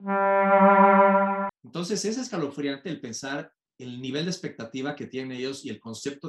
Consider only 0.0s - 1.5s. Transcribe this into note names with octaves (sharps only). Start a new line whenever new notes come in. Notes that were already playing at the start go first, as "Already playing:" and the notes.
G3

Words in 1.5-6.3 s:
Entonces es escalofriante el pensar el nivel de expectativa que tienen ellos y el concepto